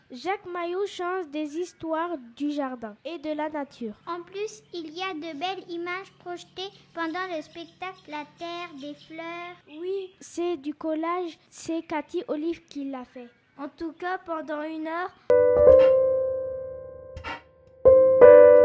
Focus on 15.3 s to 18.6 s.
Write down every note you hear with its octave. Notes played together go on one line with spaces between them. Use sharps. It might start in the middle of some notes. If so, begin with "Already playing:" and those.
Already playing: B4 D5
D5
C5
C5
B4 D5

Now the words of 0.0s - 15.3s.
Jacques Maillot chante des histoires du jardin et de la nature. En plus, il y a de belles images projetées pendant le spectacle La Terre, des fleurs. Oui, c'est du collage. C'est Cathy Olive qui l'a fait. En tout cas, pendant une heure,